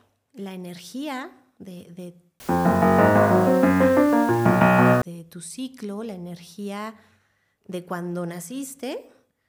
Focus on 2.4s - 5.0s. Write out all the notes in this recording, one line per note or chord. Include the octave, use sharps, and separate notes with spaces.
F2
F#1
F#1
G#2
G#1
F#3
C4
F#2
C4
D4
A#3
A#2
B1
B1
B2